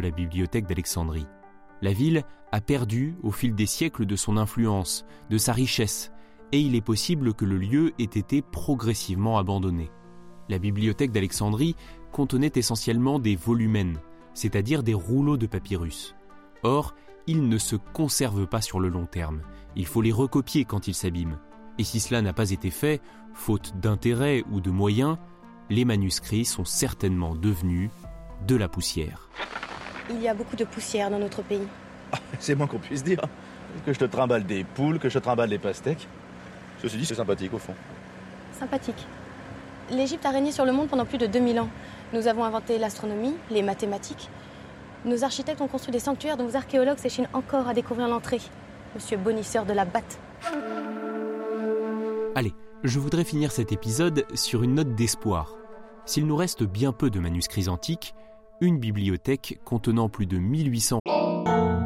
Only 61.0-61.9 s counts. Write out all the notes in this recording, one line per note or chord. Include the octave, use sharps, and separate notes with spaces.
F3 G#3 A#3 B3 D4 D#4
F2 A#2 A3 A#3 A4 F#5